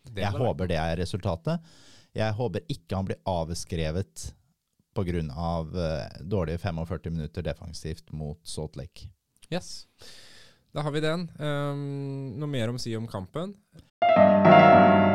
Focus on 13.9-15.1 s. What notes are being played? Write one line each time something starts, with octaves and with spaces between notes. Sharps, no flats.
F5
E5
G2 D#5
D#3 F#3 E5
F5
E5
G2